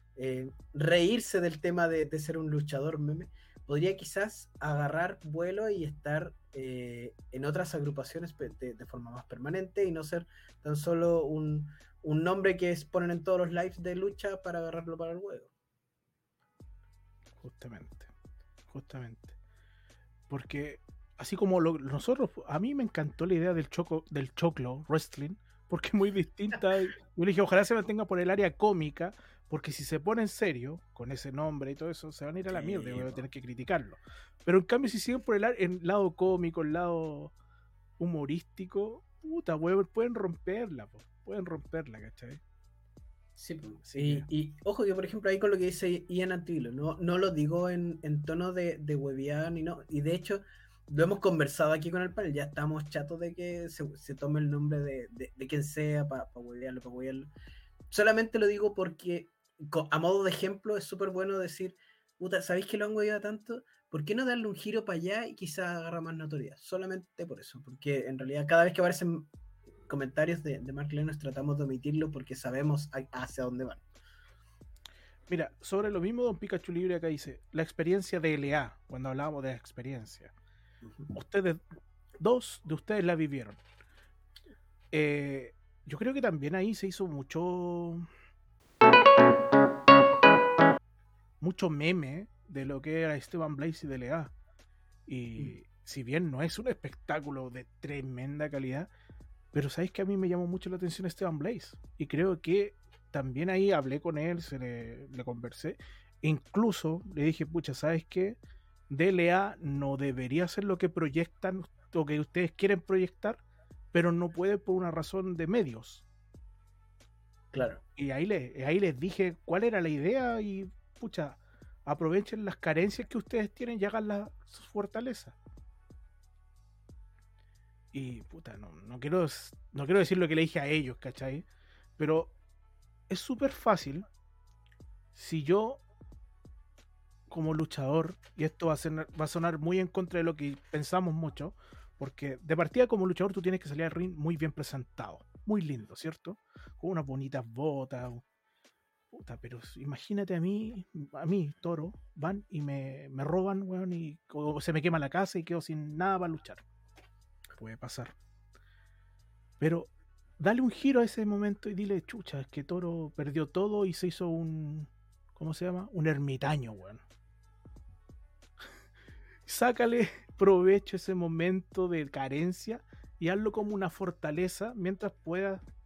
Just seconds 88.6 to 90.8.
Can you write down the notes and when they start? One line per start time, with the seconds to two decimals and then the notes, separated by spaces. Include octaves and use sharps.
88.81 B2 A3 C#4 A4
88.93 B4
89.06 C#5
89.18 B2 A3 C#4
89.52 C#3 G#3 C#4
89.88 C#3 G#3 C#4 C#5
90.23 E3 G#3 C#4 B4
90.58 E3 G#3 C#4